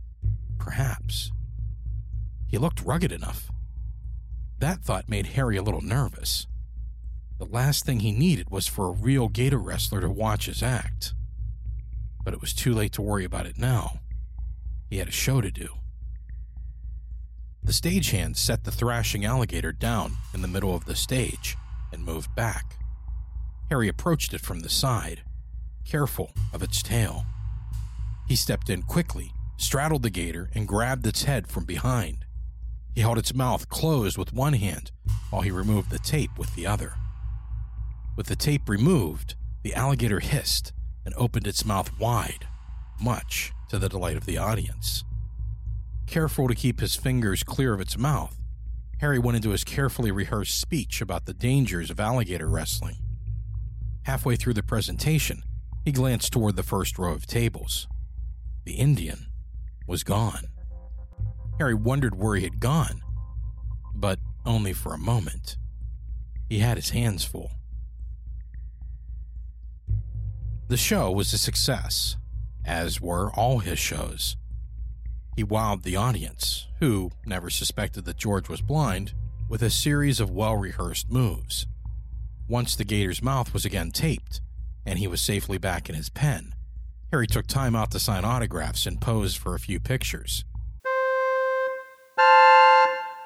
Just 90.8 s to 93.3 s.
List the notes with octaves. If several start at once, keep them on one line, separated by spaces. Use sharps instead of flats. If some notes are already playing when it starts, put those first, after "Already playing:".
C5
C5 A5 F6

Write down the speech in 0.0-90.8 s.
Perhaps. He looked rugged enough. That thought made Harry a little nervous. The last thing he needed was for a real gator wrestler to watch his act. But it was too late to worry about it now. He had a show to do. The stagehand set the thrashing alligator down in the middle of the stage and moved back. Harry approached it from the side, careful of its tail. He stepped in quickly, straddled the gator, and grabbed its head from behind. He held its mouth closed with one hand while he removed the tape with the other. With the tape removed, the alligator hissed and opened its mouth wide, much to the delight of the audience. Careful to keep his fingers clear of its mouth, Harry went into his carefully rehearsed speech about the dangers of alligator wrestling. Halfway through the presentation, he glanced toward the first row of tables. The Indian was gone. Harry wondered where he had gone, but only for a moment. He had his hands full. The show was a success, as were all his shows. He wowed the audience, who never suspected that George was blind, with a series of well rehearsed moves. Once the gator's mouth was again taped, and he was safely back in his pen, Harry took time out to sign autographs and pose for a few pictures.